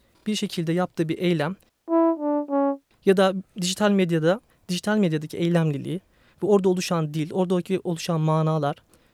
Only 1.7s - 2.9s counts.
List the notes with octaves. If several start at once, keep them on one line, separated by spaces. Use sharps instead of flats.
E4
D4
C#4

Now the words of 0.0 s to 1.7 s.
bir şekilde yaptığı bir eylem